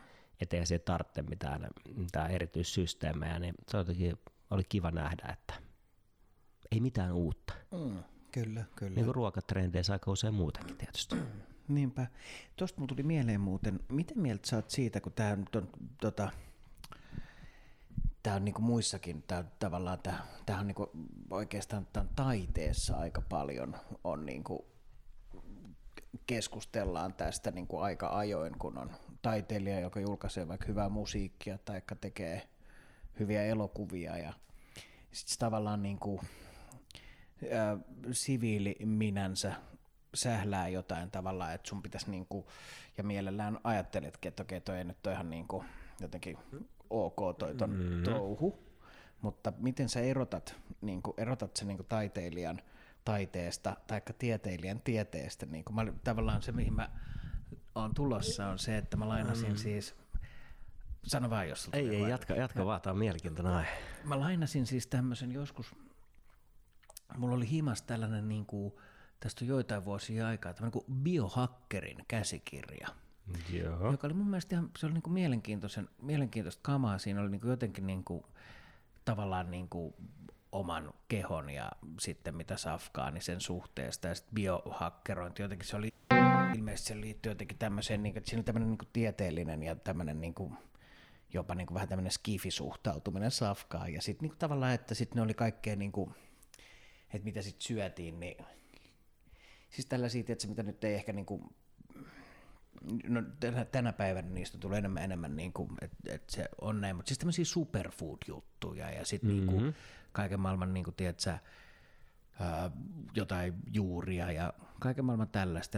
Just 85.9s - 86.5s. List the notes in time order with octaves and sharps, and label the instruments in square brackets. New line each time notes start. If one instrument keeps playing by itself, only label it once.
[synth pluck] C3 F#3 B3 [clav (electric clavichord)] C4